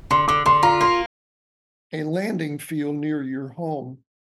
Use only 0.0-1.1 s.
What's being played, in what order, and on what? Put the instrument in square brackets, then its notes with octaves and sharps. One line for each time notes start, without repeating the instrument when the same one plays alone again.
[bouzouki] D3 [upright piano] C6
[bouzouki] D3 [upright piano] D6
[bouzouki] D3 [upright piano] C6
[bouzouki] F4 [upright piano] A#5
[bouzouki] A#3 [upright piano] C6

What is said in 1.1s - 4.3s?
a landing field near your home